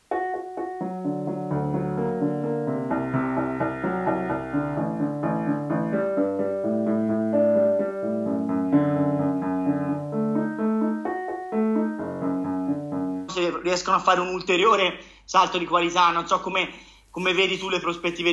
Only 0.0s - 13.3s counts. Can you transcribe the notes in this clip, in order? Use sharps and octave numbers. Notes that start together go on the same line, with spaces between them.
F#4
F#4
F#4
F#3
D3
F#3
D2
F#3
A#3
D3
A#3
C3
C2
C3
C2
C2
F#3
C2
C2
D3
A1
D3
A1
D3
A1
G3
G2
G3
A2
A2
A2
D4
G3
G3
A2
F#2
F#2
D3
F#2
F#2
F#2
D3
D3
A3
D#4
A3
D#4
F#4
F#4
A3
D#4
F#1
F#2
F#2
D3
F#2